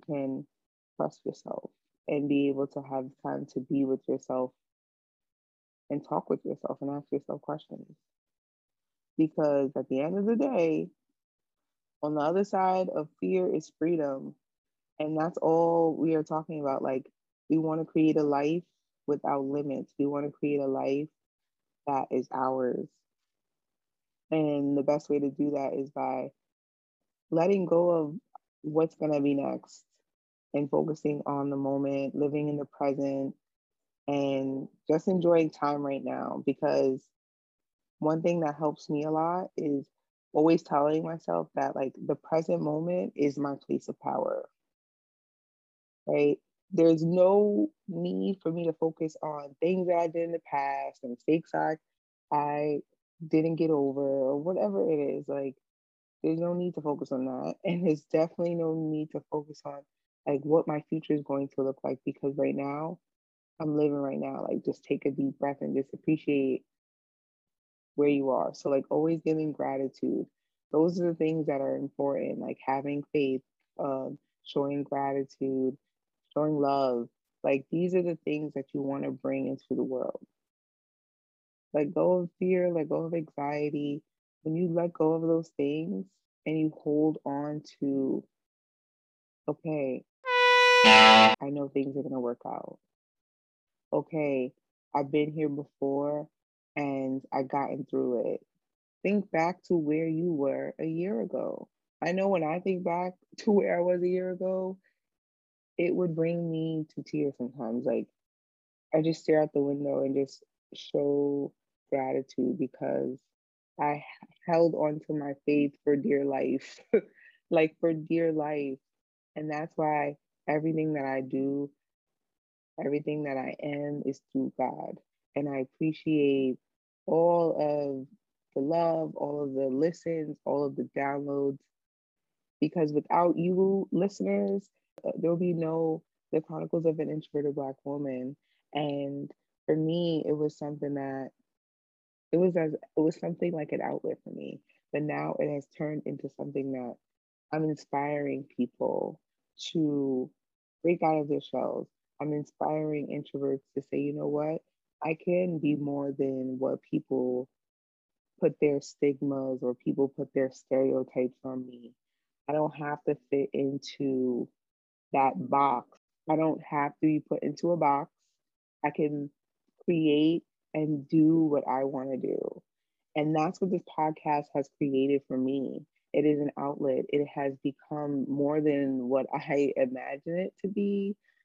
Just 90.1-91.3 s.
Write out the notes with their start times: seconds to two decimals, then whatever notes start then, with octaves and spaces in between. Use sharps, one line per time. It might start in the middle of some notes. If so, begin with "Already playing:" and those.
90.26 B4
90.85 A2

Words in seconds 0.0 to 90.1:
can trust yourself and be able to have time to be with yourself and talk with yourself and ask yourself questions. Because at the end of the day, on the other side of fear is freedom. And that's all we are talking about. Like, we want to create a life without limits. We want to create a life that is ours. And the best way to do that is by letting go of what's going to be next and focusing on the moment, living in the present, and just enjoying time right now. Because one thing that helps me a lot is always telling myself that, like, the present moment is my place of power. right? There's no need for me to focus on things that I did in the past and mistakes I I didn't get over or whatever it is. Like there's no need to focus on that. And there's definitely no need to focus on like what my future is going to look like because right now I'm living right now. Like just take a deep breath and just appreciate where you are. So like always giving gratitude. Those are the things that are important, like having faith, um, showing gratitude, showing love. Like these are the things that you want to bring into the world. Let go of fear, let go of anxiety. When you let go of those things and you hold on to, okay,